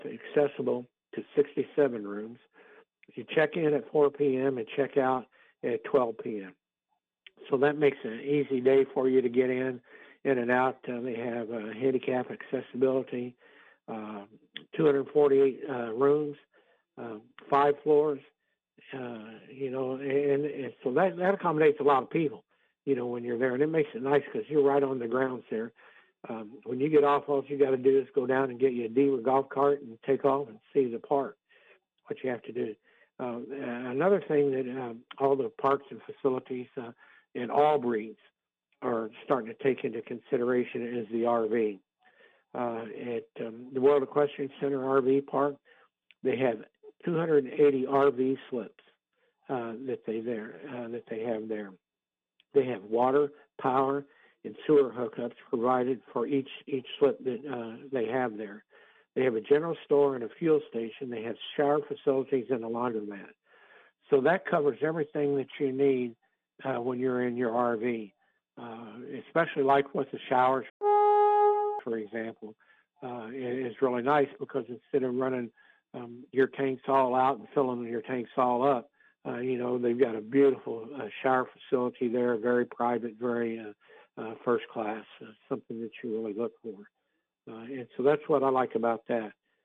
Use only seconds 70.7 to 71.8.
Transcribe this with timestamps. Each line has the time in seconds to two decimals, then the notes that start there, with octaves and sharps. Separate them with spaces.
70.84 G#4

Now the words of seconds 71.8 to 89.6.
for example. Uh, is really nice because instead of running um, your tanks all out and filling your tanks all up. Uh, you know, they've got a beautiful uh, shower facility there, very private, very uh, uh, first class, uh, something that you really look for. Uh, and so that's what I like about that.